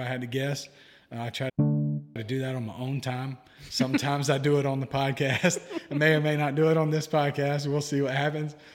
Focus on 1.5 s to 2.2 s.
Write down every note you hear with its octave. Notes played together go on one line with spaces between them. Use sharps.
D3 A3 D4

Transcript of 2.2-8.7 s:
to do that on my own time. Sometimes I do it on the podcast. I may or may not do it on this podcast. We'll see what happens.